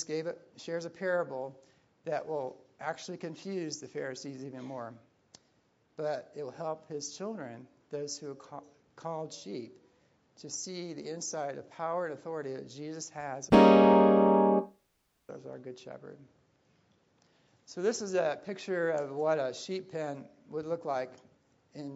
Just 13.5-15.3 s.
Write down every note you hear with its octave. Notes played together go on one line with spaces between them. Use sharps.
G3 A#3 C#4 D#4 G#4